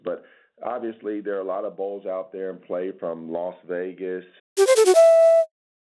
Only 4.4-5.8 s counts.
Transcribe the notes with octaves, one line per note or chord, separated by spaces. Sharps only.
G4
C5
A4
F#4
E5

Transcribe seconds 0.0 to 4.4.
But obviously there are a lot of bowls out there in play from Las Vegas